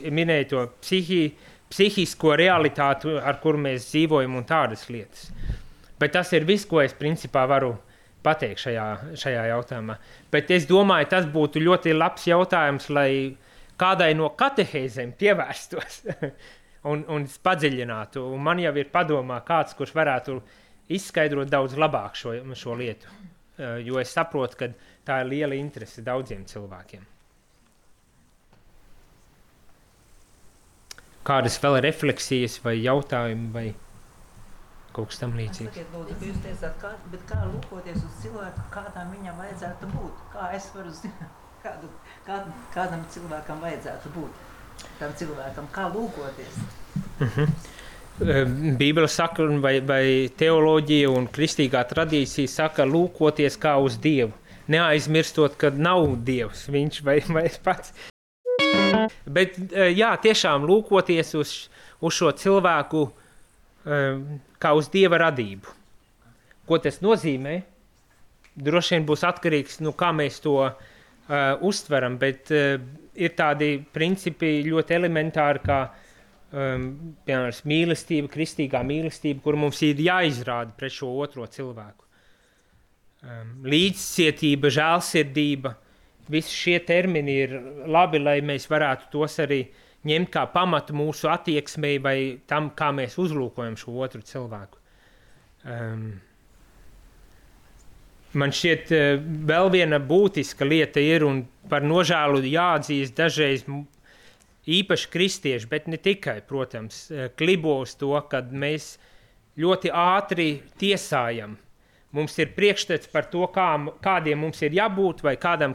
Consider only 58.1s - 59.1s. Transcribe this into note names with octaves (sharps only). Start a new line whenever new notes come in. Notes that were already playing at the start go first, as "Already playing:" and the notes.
B4
D#4 C#5
G2 G3
A3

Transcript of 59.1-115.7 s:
Bet e, jā, tiešām lūkoties uz, uz šo cilvēku kā uz Dieva radību. Ko tas nozīmē? Droši vien būs atkarīgs no nu, kā mēs to uh, uztveram, bet uh, ir tādi principi ļoti elementāri, kā um, piemēram mīlestība, kristīgā mīlestība, kur mums ir jāizrāda pret šo otro cilvēku. Um, līdzcietība, žēlsirdība, visi šie termini ir labi, lai mēs varētu tos arī ņemt kā pamatu mūsu attieksmei vai tam, kā mēs uzlūkojam šo otru cilvēku. Um, Man šķiet, eh, vēl viena būtiska lieta ir, un par nožēlu jāatzīst dažreiz īpaši kristieši, bet ne tikai, protams, eh, klibo uz to, ka mēs ļoti ātri tiesājam. Mums ir priekšstats par to, kā, kādiem mums ir jābūt, vai kādam